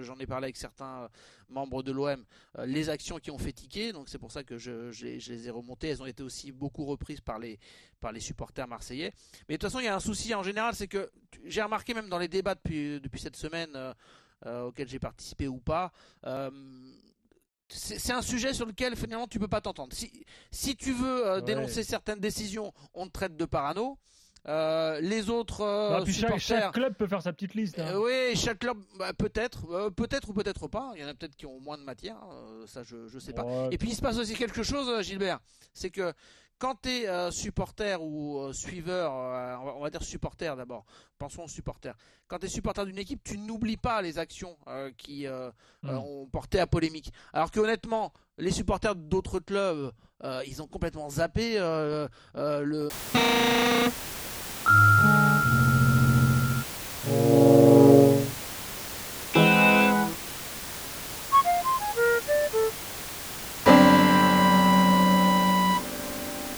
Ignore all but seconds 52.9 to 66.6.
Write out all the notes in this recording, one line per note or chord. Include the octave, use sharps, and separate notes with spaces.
B3 A#4
G#2 E6 F6
D3 G#3
F1 A#2
A#2 C#3
E3 G#3 C4 B4 F#5
C#6
F5
C6
G#5
A#4
D5
A4
G1 F#3 C4 D4 B5